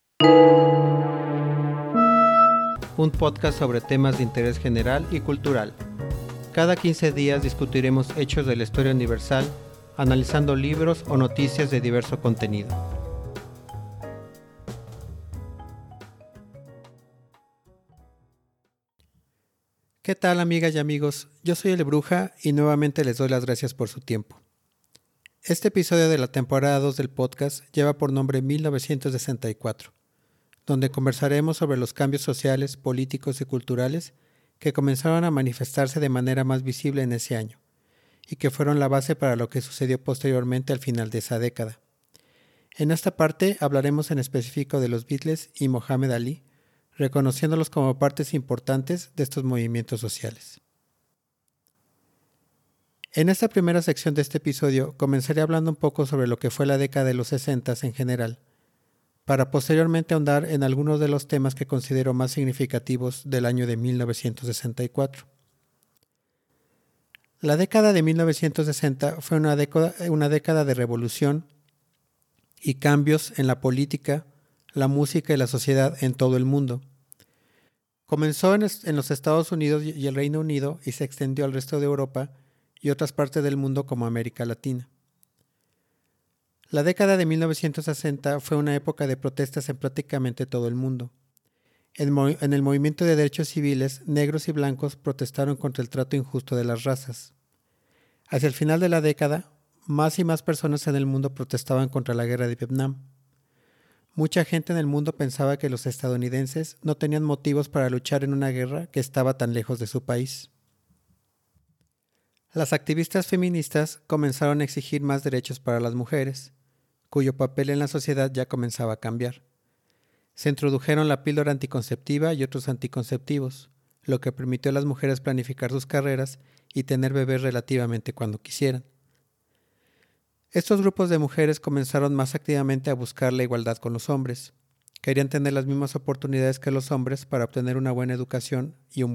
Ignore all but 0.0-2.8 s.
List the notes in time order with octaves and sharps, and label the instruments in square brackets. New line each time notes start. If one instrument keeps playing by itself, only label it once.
[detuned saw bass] D3 [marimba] D#4 B4 [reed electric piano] E4 A#4 G#5
[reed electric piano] A#3 [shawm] E5